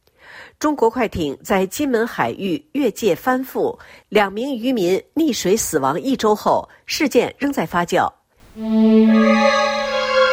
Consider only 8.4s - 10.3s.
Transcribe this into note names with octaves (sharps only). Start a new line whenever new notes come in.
A3
C#5 D5 G#5 D#6 B6 C7
C5 C#6 F6 G#6